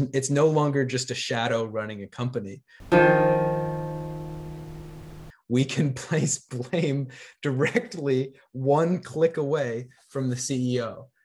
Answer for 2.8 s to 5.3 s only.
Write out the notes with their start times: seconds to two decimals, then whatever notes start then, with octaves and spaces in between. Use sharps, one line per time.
2.92 D#3 F3